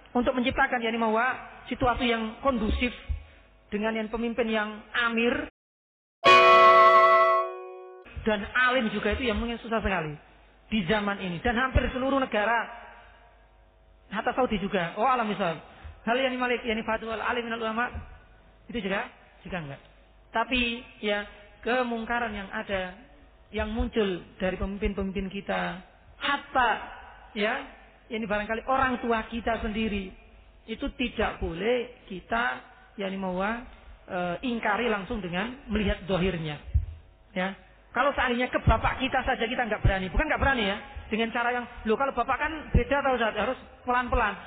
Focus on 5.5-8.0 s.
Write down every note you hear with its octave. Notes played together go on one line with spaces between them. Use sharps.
F#4 B4 C#5 E5 C#6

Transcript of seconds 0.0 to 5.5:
Untuk menciptakan yani mawa situasi yang kondusif dengan yang pemimpin yang amir